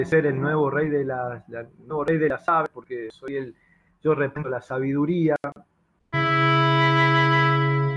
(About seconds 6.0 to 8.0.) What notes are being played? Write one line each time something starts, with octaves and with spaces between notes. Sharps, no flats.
C#3 E4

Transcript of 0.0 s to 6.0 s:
ser el nuevo rey de las, nuevo rey de las aves porque soy el, yo represento la sabiduría